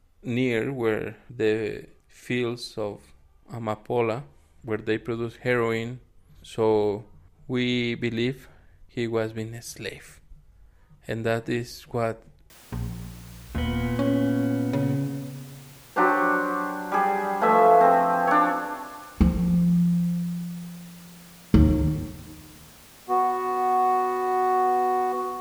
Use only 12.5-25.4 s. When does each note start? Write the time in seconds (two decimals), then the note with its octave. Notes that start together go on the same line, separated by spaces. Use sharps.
12.72 A#1
13.55 D#1 A#2 B3
13.99 C#4
14.73 C#3
15.96 F#3 D4 G4 C5
16.92 G3 G#4
17.41 F3 A3 B4 E5
17.81 C4 G#4
18.27 D4 C#5
19.21 F3
21.54 D#2
23.09 B3 F#4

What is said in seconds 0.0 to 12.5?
near where the fields of Amapola, where they produce heroin. So we believe he was being a slave. And that is what